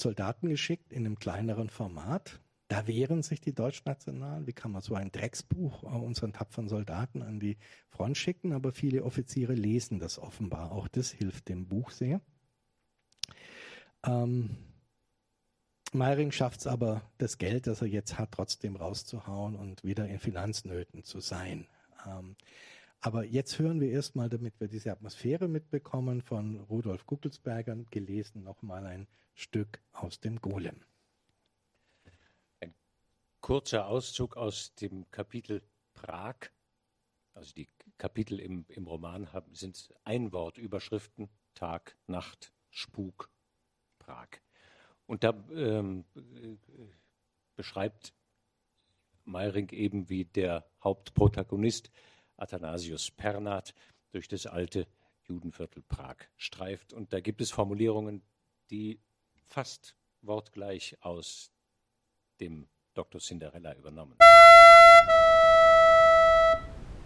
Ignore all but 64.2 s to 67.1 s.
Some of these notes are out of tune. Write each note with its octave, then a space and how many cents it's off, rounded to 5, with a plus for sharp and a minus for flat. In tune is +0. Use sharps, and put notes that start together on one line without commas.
E5 +45
E5 -10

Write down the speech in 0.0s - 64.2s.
Soldaten geschickt in einem kleineren Format. Da wehren sich die Deutschnationalen. Wie kann man so ein Drecksbuch unseren tapferen Soldaten an die Front schicken? Aber viele Offiziere lesen das offenbar. Auch das hilft dem Buch sehr. Ähm, Meiring schafft es aber, das Geld, das er jetzt hat, trotzdem rauszuhauen und wieder in Finanznöten zu sein. Ähm, aber jetzt hören wir erstmal, damit wir diese Atmosphäre mitbekommen, von Rudolf Guckelsberger gelesen nochmal ein Stück aus dem Golem. Ein kurzer Auszug aus dem Kapitel Prag. Also die Kapitel im, im Roman haben, sind Einwortüberschriften, Tag, Nacht, Spuk, Prag. Und da ähm, beschreibt Meiring eben, wie der Hauptprotagonist Athanasius Pernat durch das alte Judenviertel Prag streift. Und da gibt es Formulierungen, die fast wortgleich aus dem Dr. Cinderella übernommen